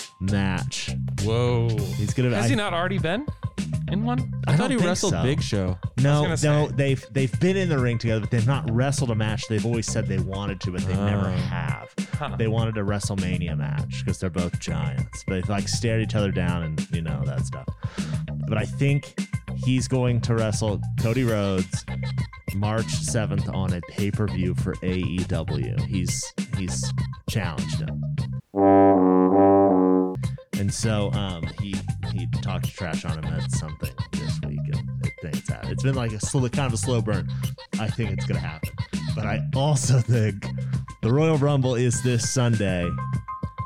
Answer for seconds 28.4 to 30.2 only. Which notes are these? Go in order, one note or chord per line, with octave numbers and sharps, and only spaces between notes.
G2
F#2
G2
F#2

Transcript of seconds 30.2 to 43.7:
and so um, he he talked trash on him at something think it's happened. It's been like a slow, kind of a slow burn. I think it's gonna happen, but I also think the Royal Rumble is this Sunday.